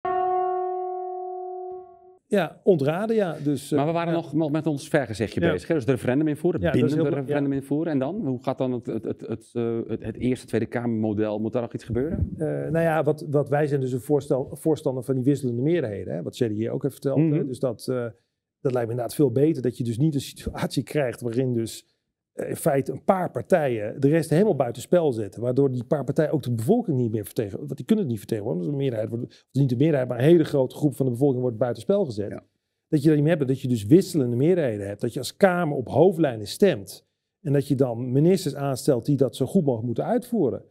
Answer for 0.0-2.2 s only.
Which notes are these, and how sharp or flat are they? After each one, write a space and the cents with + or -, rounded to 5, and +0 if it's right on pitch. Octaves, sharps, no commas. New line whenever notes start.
F#4 -15 F5 -10